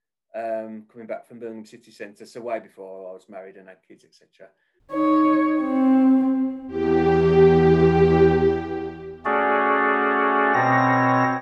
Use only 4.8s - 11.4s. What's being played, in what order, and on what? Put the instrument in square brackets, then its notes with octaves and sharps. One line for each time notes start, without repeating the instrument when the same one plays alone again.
[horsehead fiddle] D#4 C#5
C4
[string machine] E2 G4
[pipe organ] A3 C#4 F#4 G#4 D5
B2 C4 C#5 A#6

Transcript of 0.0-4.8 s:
um, coming back from Birmingham city centre, so way before I was married and had kids, etc.